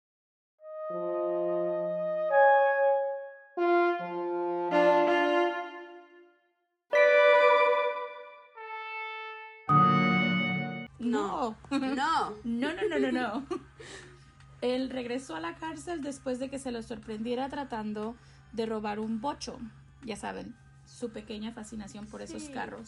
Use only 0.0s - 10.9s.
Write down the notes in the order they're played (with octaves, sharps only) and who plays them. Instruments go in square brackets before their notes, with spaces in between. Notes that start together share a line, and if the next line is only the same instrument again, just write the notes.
[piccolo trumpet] D#5
[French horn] F3
[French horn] C#5 [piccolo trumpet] G#5
[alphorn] F4
F3
[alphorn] D4 [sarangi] F4
[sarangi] F4
[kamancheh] B4 D6 [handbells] D5 B6 D7
[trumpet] A4
[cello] A#2 F#3 [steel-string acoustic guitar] D3 [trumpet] F#5 [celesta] D#6